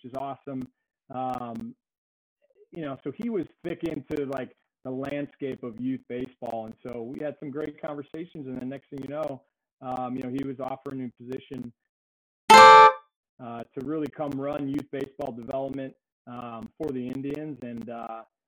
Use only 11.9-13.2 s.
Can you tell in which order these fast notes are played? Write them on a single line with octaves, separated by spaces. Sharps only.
A4 C5 D5